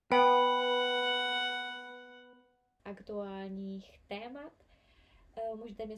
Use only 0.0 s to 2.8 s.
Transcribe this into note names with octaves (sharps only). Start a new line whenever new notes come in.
B3 B4 F#5 G5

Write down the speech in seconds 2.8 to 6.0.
aktuálních témat Eh, můžete mě